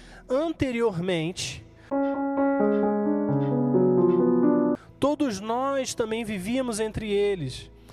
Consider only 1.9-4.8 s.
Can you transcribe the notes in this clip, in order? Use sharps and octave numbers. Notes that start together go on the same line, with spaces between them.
C#4
C#4
C#4
G#3
G#3
D4
C#3
B3
F#3
F3
B3
D4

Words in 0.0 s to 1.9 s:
Anteriormente,